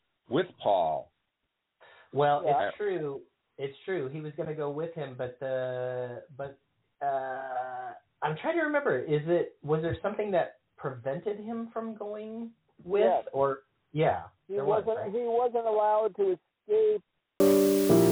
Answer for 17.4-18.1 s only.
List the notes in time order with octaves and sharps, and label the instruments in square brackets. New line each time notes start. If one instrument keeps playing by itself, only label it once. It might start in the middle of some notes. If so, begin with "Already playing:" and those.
Already playing: [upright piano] G3 D4 G4 C#5
A#2 F3 A#3 E4 G4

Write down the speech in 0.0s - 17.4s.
with Paul. Well, Yeah. it's true. It's true. He was going to go with him, but the but uh, I'm trying to remember. Is it was there something that prevented him from going with, Yes. or yeah, He there was, wasn't right? he wasn't allowed to escape.